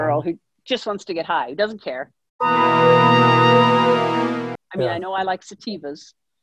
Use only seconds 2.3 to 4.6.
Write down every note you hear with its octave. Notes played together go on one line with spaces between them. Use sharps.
B2 E3 A#3 B4 A#5 D#6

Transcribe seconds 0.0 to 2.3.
girl who just wants to get high, who doesn't care.